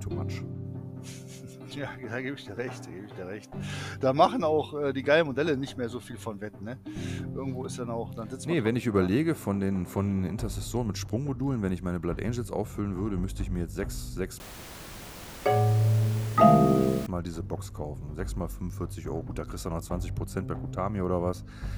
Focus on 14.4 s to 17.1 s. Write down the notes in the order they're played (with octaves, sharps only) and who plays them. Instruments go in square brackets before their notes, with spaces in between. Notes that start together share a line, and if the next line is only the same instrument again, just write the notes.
[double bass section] A2 [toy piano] G#4 D5 [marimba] C#5 F#5
[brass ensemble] C2 [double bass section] D#3 [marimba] G#3 A3 F5 [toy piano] E5 D#6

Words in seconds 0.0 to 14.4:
too much. Ja, da gebe ich dir recht, da gebe ich dir recht. Da machen auch äh, die geilen Modelle nicht mehr so viel von Wett, ne? Irgendwo ist dann auch, dann sitzt Nee, wenn ich überlege, von den, von den Intercessoren mit Sprungmodulen, wenn ich meine Blood Angels auffüllen würde, müsste ich mir jetzt sechs, sechs